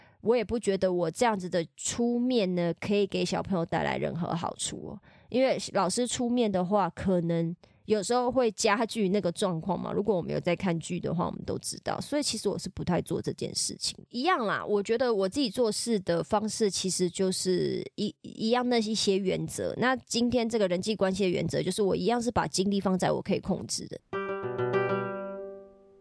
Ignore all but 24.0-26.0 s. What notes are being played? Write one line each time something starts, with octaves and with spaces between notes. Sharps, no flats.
G3 G4
G3
B2
B2
G3 G4
G3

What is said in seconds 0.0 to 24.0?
我也不觉得我这样子的出面呢，可以给小朋友带来任何好处哦。因为老师出面的话，可能。有时候会加剧那个状况嘛？如果我们有在看剧的话，我们都知道。所以其实我是不太做这件事情。一样啦，我觉得我自己做事的方式其实就是一一样那一些原则。那今天这个人际关系的原则，就是我一样是把精力放在我可以控制的。